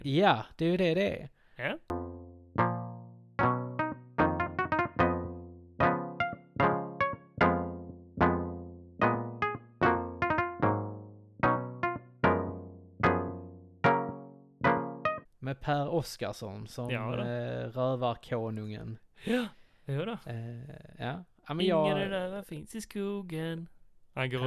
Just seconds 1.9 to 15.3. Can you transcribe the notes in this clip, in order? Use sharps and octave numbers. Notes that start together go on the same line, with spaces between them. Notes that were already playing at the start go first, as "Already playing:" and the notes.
Already playing: F2 F3 B3
A#2 F3 A#3
B2 F#3 C#4
D#4
F2 D#3 A#3 D#4
F4
F#4
D#4
F4
F2 F3 B3 D#5
C#3 F3 B3 D#5
F5
C#3 F3 G#3 F5
C#5
F2 F3 G#3 B3 F5
F2 F3 G#3 B3
A#2 G#3 B3 D#5
G#4
F2 F3 A#3 F#4
F4
D#4
F4
G#2 F#3 A#3
B2 F#3 C#4 D#4
F4
F#2 F3 G#3 B3 A#4
F#2 F3 B3 G#4
C#3 F#3 A#3 C#4 A#4
C#3 F3 A#3 B4
D#5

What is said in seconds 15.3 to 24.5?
Med Per Oscarsson som Ja, eh, rövarkonungen. Ja. Jo då. Eh, ja. ja, men Ingen jag... röva finns i skogen. Han går Ja.